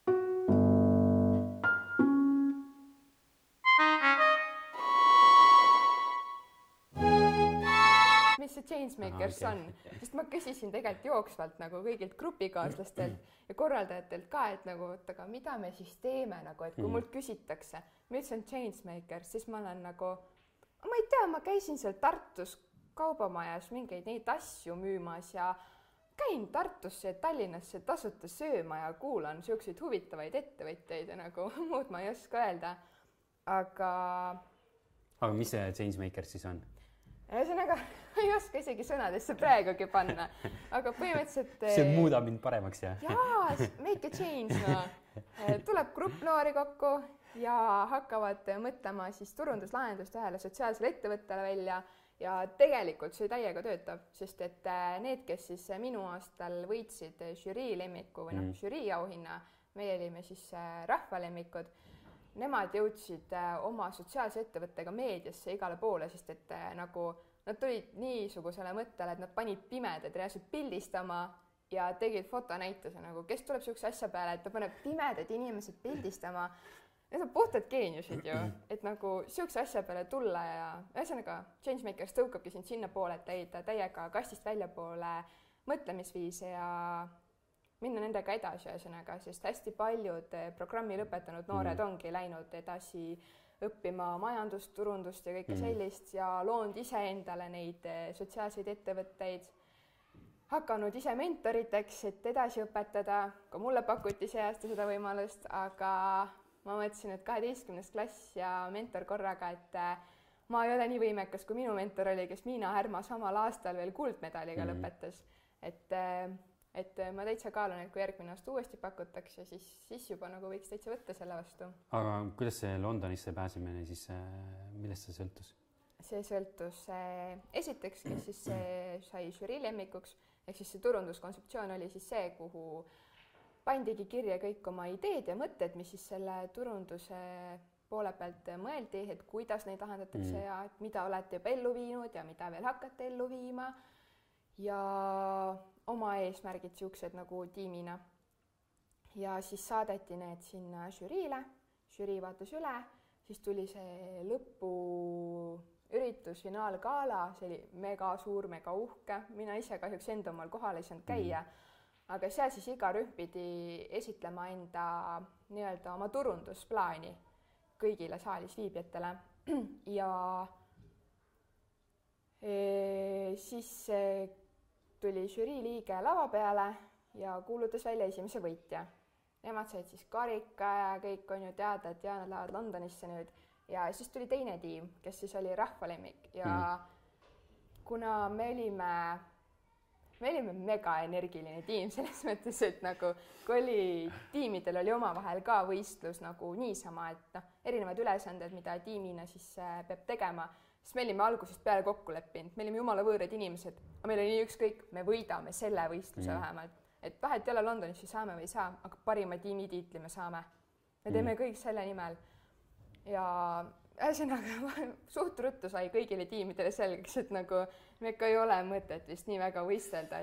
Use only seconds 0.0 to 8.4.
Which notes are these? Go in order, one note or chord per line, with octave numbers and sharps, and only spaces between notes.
F#4
G1
F6
C#4
C6
D#4
C#4
D#5
B5 C#6
E2 G#4 G#5
A5 B5 C#6 E6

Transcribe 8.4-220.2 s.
mis see Changemakers Aha, okay. on, sest ma küsisin tegelikult jooksvalt nagu kõigilt grupikaaslastelt ja korraldajatelt ka, et nagu oot, aga mida me siis teeme nagu, et kui mm. mult küsitakse, mis on Changemakers, siis ma olen nagu, ma ei tea, ma käisin seal Tartus kaubamajas mingeid neid asju müümas ja käin Tartusse ja Tallinnasse tasuta sööma ja kuulan niisuguseid huvitavaid ettevõtjaid ja nagu muud ma ei oska öelda. aga aga mis see Changemaker siis on? ühesõnaga, ma ei oska isegi sõnadesse praegugi panna, aga põhimõtteliselt. see muudab mind paremaks ja. jaa, make a change no. tuleb grupp noori kokku ja hakkavad mõtlema siis turunduslahendust ühele sotsiaalsele ettevõttele välja ja tegelikult see täiega töötab, sest et äh, need, kes siis minu aastal võitsid žürii lemmiku või noh mm., žürii auhinna, meie olime siis rahvalemmikud, nemad jõudsid äh, oma sotsiaalse ettevõttega meediasse igale poole, sest et nagu nad tulid niisugusele mõttele, et nad panid pimedad reaalselt pildistama ja tegid fotonäituse nagu, kes tuleb niisuguse asja peale, et ta paneb pimedad inimesed pildistama. Need on puhtad geeniusid ju, et nagu niisuguse asja peale tulla ja ühesõnaga Changemakers tõukabki sind sinnapoole, et leida täiega kastist väljapoole mõtlemisviise ja minna nendega edasi, ühesõnaga, sest hästi paljud eh, programmi lõpetanud noored mm. ongi läinud edasi õppima majandust, turundust ja kõike mm. sellist ja loonud iseendale neid eh, sotsiaalseid ettevõtteid, hakanud ise mentoriteks, et edasi õpetada, ka mulle pakuti see aasta seda võimalust, aga ma mõtlesin, et kaheteistkümnes klass ja mentor korraga, et äh, ma ei ole nii võimekas, kui minu mentor oli, kes Miina Härma samal aastal veel kuldmedaliga mm lõpetas. et, et ma täitsa kaalun, et kui järgmine aasta uuesti pakutakse, siis, siis juba nagu võiks täitsa võtta selle vastu. aga kuidas see Londonisse pääsemine siis, äh, millest see sõltus? see sõltus esiteks, kes siis sai žürii lemmikuks, ehk siis see turunduskontseptsioon oli siis see, kuhu pandigi kirja kõik oma ideed ja mõtted, mis siis selle turunduse poole pealt mõeldi, et kuidas neid lahendatakse mm. ja mida olete juba ellu viinud ja mida veel hakkate ellu viima. Ja oma eesmärgid siuksed nagu tiimina. ja siis saadeti need sinna žüriile, žürii vaatas üle, siis tuli see lõpuüritus, finaalgala, see oli mega suur, mega uhke, mina ise kahjuks enda omal kohal ei saanud käia. Mm aga seal siis iga rühm pidi esitlema enda nii-öelda oma turundusplaani kõigile saalis viibijatele. Ja e, siis tuli žürii liige lava peale ja kuulutas välja esimese võitja. Nemad said siis karika ja kõik on ju teada, et ja nad lähevad Londonisse nüüd ja siis tuli teine tiim, kes siis oli rahvalemmik ja mm. kuna me olime me olime megaenergiline tiim selles mõttes, et nagu kui oli, tiimidel oli omavahel ka võistlus nagu niisama, et noh, erinevad ülesanded, mida tiimina siis äh, peab tegema, siis me olime algusest peale kokku leppinud, me olime jumala võõrad inimesed, aga meil oli nii ükskõik, me võidame selle võistluse mm. vähemalt, et vahet ei ole Londonis, siis saame või ei saa, aga parima tiimitiitli me saame. me teeme mm. kõik selle nimel ja ühesõnaga suht ruttu sai kõigile tiimidele selgeks, et nagu me ikka ei ole mõtet vist nii väga võistelda,